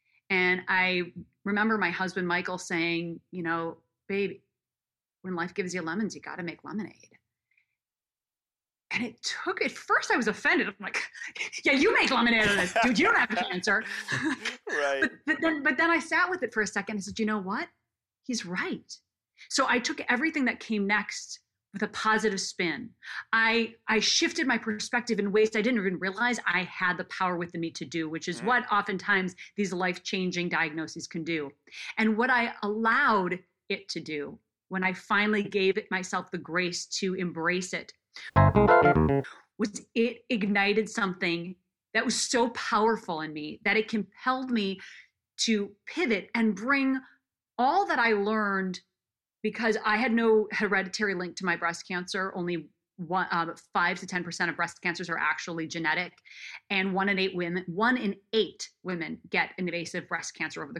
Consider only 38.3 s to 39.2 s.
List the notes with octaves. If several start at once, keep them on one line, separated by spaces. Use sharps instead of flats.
G1 C5 E5 G#5 A#5
C2 G#3
F4 A4 B4 C5 E5 F5
D3 F3 F5
D#2
C#3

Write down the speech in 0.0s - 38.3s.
And I remember my husband, Michael, saying, you know, babe, when life gives you lemons, you got to make lemonade. And it took, at first I was offended. I'm like, yeah, you make lemonade out of this, dude. You don't have cancer. right. but, but, then, but then I sat with it for a second. I said, you know what? He's right. So I took everything that came next with a positive spin. I I shifted my perspective in ways I didn't even realize I had the power within me to do, which is mm. what oftentimes these life-changing diagnoses can do. And what I allowed it to do when I finally gave it myself the grace to embrace it